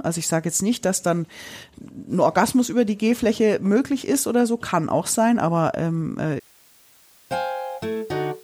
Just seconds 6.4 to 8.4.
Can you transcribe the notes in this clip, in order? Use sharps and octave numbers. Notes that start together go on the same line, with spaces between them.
C5 F5 G5 G#5
A3 E4
D3 D#4 F#4 D5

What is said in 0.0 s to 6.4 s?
Also ich sage jetzt nicht, dass dann ein Orgasmus über die G-Fläche möglich ist oder so, kann auch sein, aber ähm, äh,